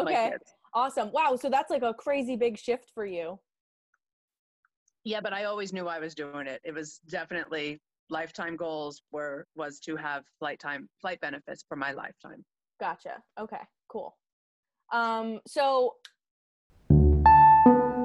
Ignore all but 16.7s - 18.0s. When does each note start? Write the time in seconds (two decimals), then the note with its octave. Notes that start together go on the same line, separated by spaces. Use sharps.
16.90 D2
17.26 A5
17.66 B3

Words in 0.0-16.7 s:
my kids. awesome. Wow. So that's like a crazy big shift for you. Yeah, but I always knew I was doing it. It was definitely lifetime goals were was to have flight time flight benefits for my lifetime. Gotcha. Okay. Cool. Um. So,